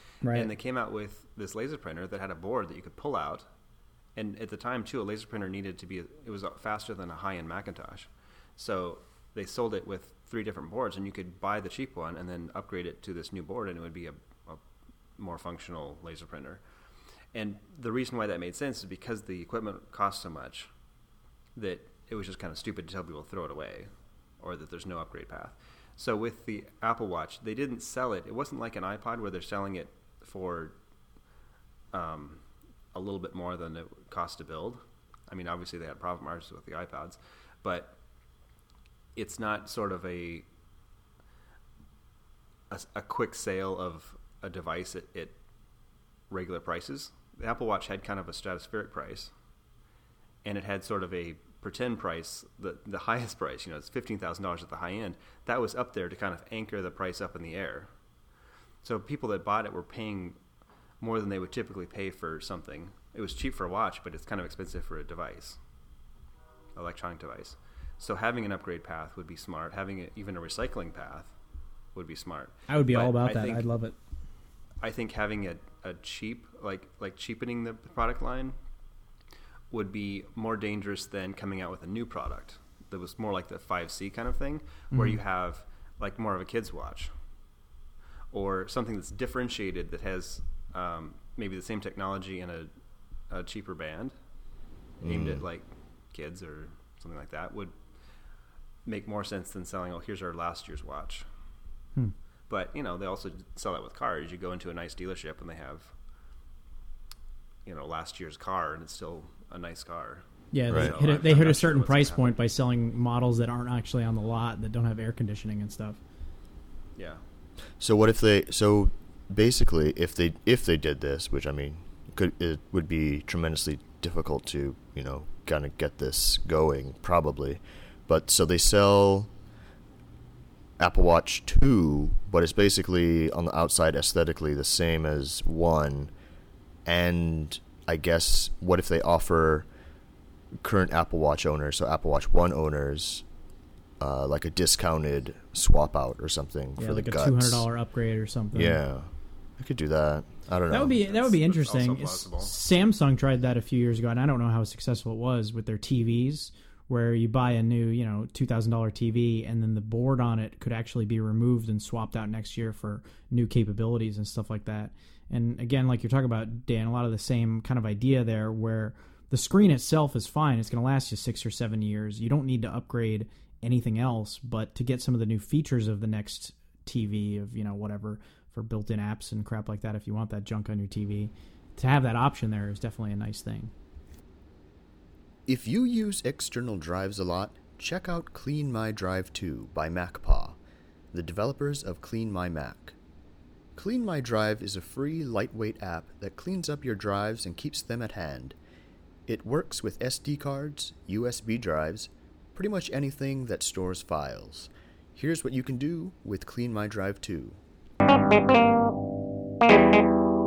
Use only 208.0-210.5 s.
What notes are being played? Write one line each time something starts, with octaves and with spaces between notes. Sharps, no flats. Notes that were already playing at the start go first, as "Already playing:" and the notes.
Already playing: G#1 G2 G3
C#4
G#3
C4
A#3
A#3
E2 E3 G3 G#3
G#3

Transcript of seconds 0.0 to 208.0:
Right. And they came out with this laser printer that had a board that you could pull out. And at the time too, a laser printer needed to be it was faster than a high end Macintosh, so they sold it with three different boards, and you could buy the cheap one and then upgrade it to this new board, and it would be a, a more functional laser printer. And the reason why that made sense is because the equipment cost so much that it was just kind of stupid to tell people to throw it away or that there's no upgrade path. So with the Apple Watch, they didn't sell it. It wasn't like an iPod where they're selling it for um, a little bit more than it cost to build. I mean, obviously they had profit margins with the iPods, but it's not sort of a a, a quick sale of a device at, at regular prices. The Apple Watch had kind of a stratospheric price, and it had sort of a pretend price, the the highest price. You know, it's fifteen thousand dollars at the high end. That was up there to kind of anchor the price up in the air. So people that bought it were paying more than they would typically pay for something. It was cheap for a watch, but it's kind of expensive for a device, electronic device. So having an upgrade path would be smart. Having a, even a recycling path would be smart. I would be But all about I that. think- I'd love it. I think having a, a cheap like like cheapening the product line would be more dangerous than coming out with a new product that was more like the 5C kind of thing where you mm-hmm. have like more of a kid's watch or something that's differentiated that has um, maybe the same technology in a, a cheaper band aimed at like kids or something like that would make more sense than selling oh here's our last year's watch Hmm. but you know, they also sell that with cars. You go into a nice dealership and they have, you know, last year's car, and it's still a nice car. Yeah, they Right. hit a, I'm- they hit a not sure certain price point by selling models that aren't actually on the lot that don't have air conditioning and stuff. Yeah, So what if they? So basically, if they if they did this, which I mean, could it would be tremendously difficult to you know kind of get this going, probably. But so they sell Apple Watch Two, but it's basically on the outside aesthetically the same as one, and I guess what if they offer current Apple Watch owners, so Apple Watch One owners, uh, like a discounted swap out or something Yeah, for like the a two hundred dollar upgrade or something. Yeah, I could do that. I don't know. That would be that would be That's- that's interesting. Samsung tried that a few years ago, and I don't know how successful it was with their TVs, where you buy a new, you know, two thousand dollar TV, and then the board on it could actually be removed and swapped out next year for new capabilities and stuff like that. And again, like you're talking about, Dan, a lot of the same kind of idea there, where the screen itself is fine; it's going to last you six or seven years. You don't need to upgrade anything else, but to get some of the new features of the next TV of you know whatever for built-in apps and crap like that if you want that junk on your TV to have that option there is definitely a nice thing. If you use external drives a lot, check out CleanMyDrive 2 by MacPaw, the developers of Clean My Mac. CleanMyDrive is a free, lightweight app that cleans up your drives and keeps them at hand. It works with SD cards, USB drives, pretty much anything that stores files. Here's what you can do with CleanMyDrive 2